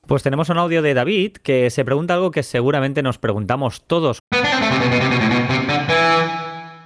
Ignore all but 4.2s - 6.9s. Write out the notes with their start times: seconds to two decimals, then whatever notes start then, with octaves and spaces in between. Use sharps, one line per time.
4.33 B3
4.44 D4
4.52 C4
4.62 A3
4.71 C3
4.81 B2
4.91 B2
5.01 C3
5.11 B2
5.20 A2
5.30 B2
5.49 C3
5.69 D3
5.89 E3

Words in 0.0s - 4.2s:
Pues tenemos un audio de David que se pregunta algo que seguramente nos preguntamos todos